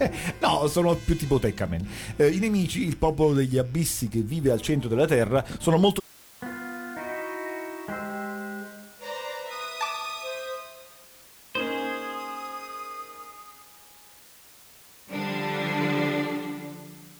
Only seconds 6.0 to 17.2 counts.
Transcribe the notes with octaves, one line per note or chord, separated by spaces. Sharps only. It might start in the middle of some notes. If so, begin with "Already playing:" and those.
B3 F4
D#4 E4 F#4 D#5
G#3 G4 C5 E6
B4 C5 D5 A#5
E5 D#6
A5 D6
C5
A#3 C#4 D#4 G#4 C5 D#6
D3 F3 G3 D4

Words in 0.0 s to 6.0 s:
no, sono più tipo Tekkamen. Eh, I nemici, il popolo degli abissi che vive al centro della Terra, sono molto